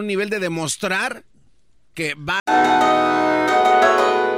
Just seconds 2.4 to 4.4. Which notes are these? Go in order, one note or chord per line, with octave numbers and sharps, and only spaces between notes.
E2 B2 A3 D#4 F#5 A5
F#5 A5
D#5 F#5
A2 G#3 B3 F#4 D#5 F#5
D#5 F#5
C#5 E5
B4 D#5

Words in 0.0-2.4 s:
un nivel de demostrar que va